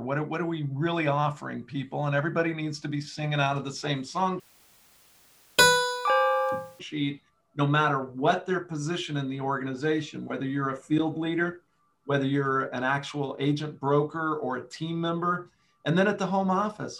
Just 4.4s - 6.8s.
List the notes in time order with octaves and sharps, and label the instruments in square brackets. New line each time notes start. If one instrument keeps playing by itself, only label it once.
[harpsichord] B4
[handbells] C5 G#5 D6